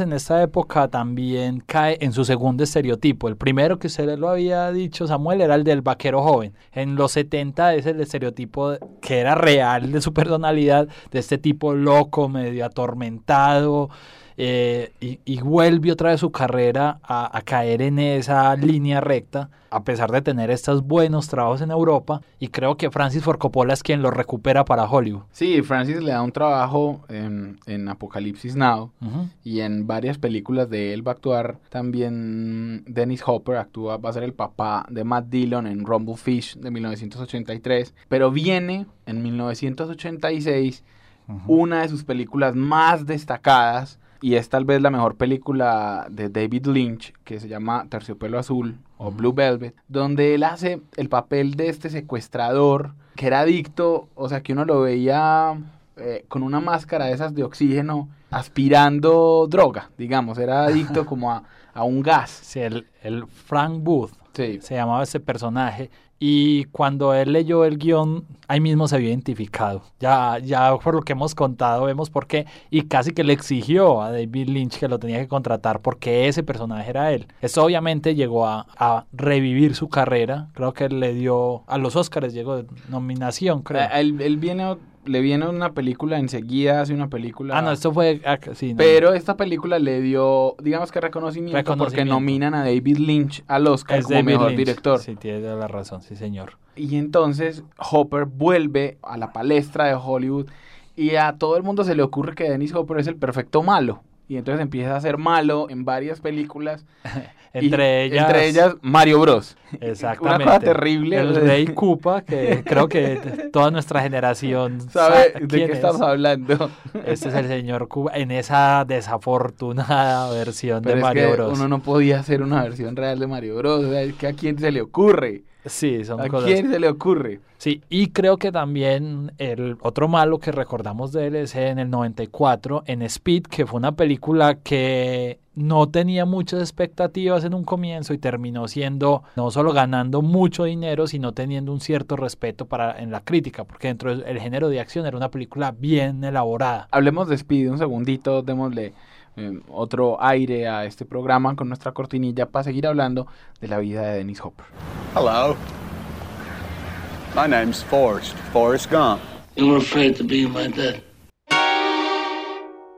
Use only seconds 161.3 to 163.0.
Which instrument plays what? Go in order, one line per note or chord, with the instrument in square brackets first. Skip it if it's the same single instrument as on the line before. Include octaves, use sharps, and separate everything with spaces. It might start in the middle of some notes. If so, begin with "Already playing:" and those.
[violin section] D#4 G4 [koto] F#4 A#4 C#5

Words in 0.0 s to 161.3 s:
en esta época también cae en su segundo estereotipo. El primero que usted lo había dicho, Samuel, era el del vaquero joven. En los 70 es el estereotipo que era real de su personalidad, de este tipo loco, medio atormentado, eh, y, vuelve otra vez su carrera a, caer en esa línea recta, a pesar de tener estos buenos trabajos en Europa, y creo que Francis Ford Coppola es quien lo recupera para Hollywood. Sí, Francis le da un trabajo en, en Apocalipsis Now, y en varias películas de él va a actuar también Dennis Hopper, actúa, va a ser el papá de Matt Dillon en Rumble Fish de 1983, pero viene en 1986 una de sus películas más destacadas, y es tal vez la mejor película de David Lynch, que se llama Terciopelo Azul o Blue Velvet, donde él hace el papel de este secuestrador que era adicto, o sea, que uno lo veía eh, con una máscara de esas de oxígeno aspirando droga, digamos, era adicto como a, un gas. Sí, el, el Frank Booth. Se llamaba ese personaje y cuando él leyó el guion, ahí mismo se había identificado. Ya, ya por lo que hemos contado, vemos por qué. Y casi que le exigió a David Lynch que lo tenía que contratar porque ese personaje era él. Eso obviamente llegó a, revivir su carrera. Creo que le dio a los Oscars, llegó de nominación, creo. Eh, él viene le viene una película enseguida, hace una película. Ah, no, esto fue. Ah, pero esta película le dio, digamos que reconocimiento, porque nominan a David Lynch al Oscar como mejor director. Sí, tiene la razón, sí, señor. Y entonces Hopper vuelve a la palestra de Hollywood y a todo el mundo se le ocurre que Dennis Hopper es el perfecto malo y entonces empieza a ser malo en varias películas. entre, ellas, entre ellas Mario Bros. Exactamente. Una cosa terrible. El Rey Koopa, que creo que toda nuestra generación sabe de qué estamos hablando. Este es el señor Koopa en esa desafortunada versión de Mario Bros. Uno no podía hacer una versión real de Mario Bros. ¿A quién se le ocurre? Sí, son ¿A quién se le ocurre? Sí, y creo que también el otro malo que recordamos de él es en el 94, en Speed, que fue una película que no tenía muchas expectativas en un comienzo y terminó siendo no solo ganando mucho dinero, sino teniendo un cierto respeto para en la crítica, porque dentro del género de acción era una película bien elaborada. Hablemos de Speed un segundito, démosle eh, otro aire a este programa con nuestra cortinilla para seguir hablando de la vida de Dennis Hopper. Hello. My name's Forrest, Forrest Gump. You were afraid to be my dad.